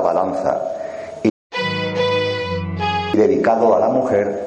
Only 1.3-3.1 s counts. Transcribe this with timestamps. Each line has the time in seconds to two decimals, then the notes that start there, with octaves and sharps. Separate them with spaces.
1.55 G#2 D#3 F#3 B4
1.96 B4
2.39 F#2
2.44 E3
2.82 G#4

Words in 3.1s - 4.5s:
dedicado a la mujer